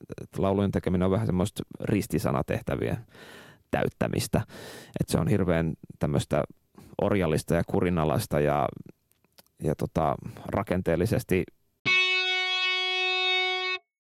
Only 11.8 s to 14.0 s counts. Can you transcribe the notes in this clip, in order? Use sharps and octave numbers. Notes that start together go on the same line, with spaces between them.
F#4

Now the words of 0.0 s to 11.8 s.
että laulujen tekeminen on vähän semmoista ristisanatehtävien täyttämistä, että se on hirveän tämmöistä orjallista ja kurinalaista ja, ja tota, rakenteellisesti